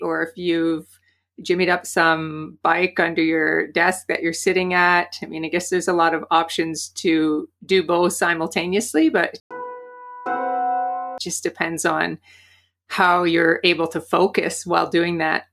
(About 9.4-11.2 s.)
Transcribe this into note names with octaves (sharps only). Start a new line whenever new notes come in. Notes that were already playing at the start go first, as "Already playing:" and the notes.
B4
C4 B4 C5 F#5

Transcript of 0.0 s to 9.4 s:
Or if you've jimmied up some bike under your desk that you're sitting at. I mean, I guess there's a lot of options to do both simultaneously, but it